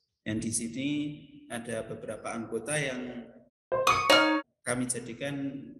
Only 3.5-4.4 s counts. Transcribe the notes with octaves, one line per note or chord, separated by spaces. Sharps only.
C5
C#6 D#6 C#7
D#4 C#5 F6